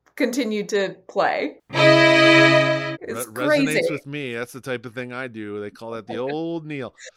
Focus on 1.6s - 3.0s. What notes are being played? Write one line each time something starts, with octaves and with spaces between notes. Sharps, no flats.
C#3 E4 D#5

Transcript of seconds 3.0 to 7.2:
It's Re- crazy. resonates with me. That's the type of thing I do. They call that the old Neil.